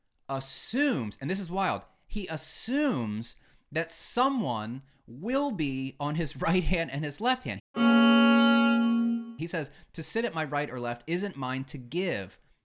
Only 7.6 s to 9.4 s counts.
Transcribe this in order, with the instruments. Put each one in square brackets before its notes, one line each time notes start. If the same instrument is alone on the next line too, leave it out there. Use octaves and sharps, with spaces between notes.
[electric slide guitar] A#3 B3 G#4 [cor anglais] C#4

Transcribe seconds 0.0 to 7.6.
assumes, and this is wild, he assumes that someone will be on his right hand and his left hand.